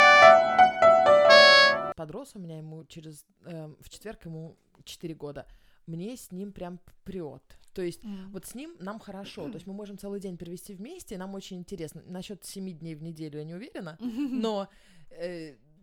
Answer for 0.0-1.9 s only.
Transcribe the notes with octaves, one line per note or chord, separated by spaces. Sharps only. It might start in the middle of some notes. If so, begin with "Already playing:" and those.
Already playing: D5 F#5 G5
E5
F#5
E5
D5
E5
C#5 D5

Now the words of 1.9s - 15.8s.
подрос, у меня ему через... эм, в четверг ему 4 года, мне с ним прям прет. То есть вот с ним нам хорошо, то есть мы можем целый день провести вместе, и нам очень интересно. Насчет 7 дней в неделю я не уверена, но э,